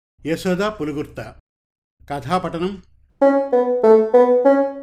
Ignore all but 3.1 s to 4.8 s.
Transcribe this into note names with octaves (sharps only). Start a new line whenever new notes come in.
C#4
B3
A3
B3
C#4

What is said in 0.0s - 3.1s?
యశోద పులుగుర్త. కథాపఠనం